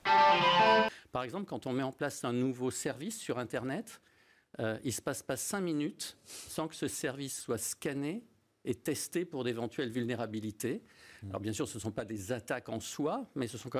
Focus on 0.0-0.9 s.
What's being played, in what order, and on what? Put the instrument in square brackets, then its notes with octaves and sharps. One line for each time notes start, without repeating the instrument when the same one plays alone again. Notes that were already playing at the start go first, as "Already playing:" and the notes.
[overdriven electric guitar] G3 [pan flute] A5
[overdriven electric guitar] G3
F3
[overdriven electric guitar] F3 [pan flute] B5
[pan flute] A5
[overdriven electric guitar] A3
[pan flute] B5